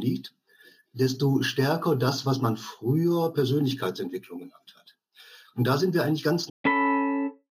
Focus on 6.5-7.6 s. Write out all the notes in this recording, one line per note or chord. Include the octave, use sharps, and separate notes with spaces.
C#4 A4 B5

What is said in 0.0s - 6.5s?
liegt, desto stärker das, was man früher Persönlichkeitsentwicklung genannt hat. Und da sind wir eigentlich ganz